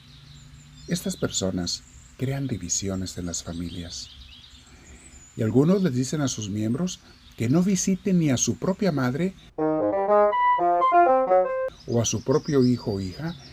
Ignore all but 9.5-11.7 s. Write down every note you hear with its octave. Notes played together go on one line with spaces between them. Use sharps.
D#3
G#2
G3
G#3
B5
F3
C6
F4
C4
F#3
C5